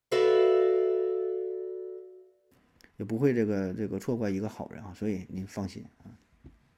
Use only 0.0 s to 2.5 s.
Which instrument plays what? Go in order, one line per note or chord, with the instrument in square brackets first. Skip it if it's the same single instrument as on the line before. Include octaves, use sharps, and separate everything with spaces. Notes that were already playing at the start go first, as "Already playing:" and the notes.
[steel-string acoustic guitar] F#4 A4 B4 D5 E5 F5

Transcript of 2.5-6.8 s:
也不会这个这个错怪一个好人啊，所以您放心啊。